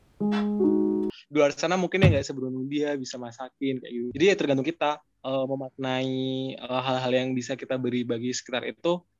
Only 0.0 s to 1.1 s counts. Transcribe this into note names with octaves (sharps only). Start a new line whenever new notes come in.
G#3
D#4 F#4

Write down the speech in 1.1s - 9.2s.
di luar sana mungkin ya nggak seberuntung dia bisa masakin kayak gitu jadi ya tergantung kita eh, memaknai hal-hal yang bisa kita beri bagi sekitar itu